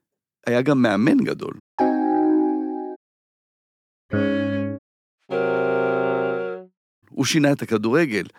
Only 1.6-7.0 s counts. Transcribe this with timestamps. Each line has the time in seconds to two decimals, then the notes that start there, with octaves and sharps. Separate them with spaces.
1.79 C4 D#4 F#4 G5 G#5
4.13 G#2 C#4
5.31 C3 F#3 A#4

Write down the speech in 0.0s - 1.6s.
היה גם מאמן גדול.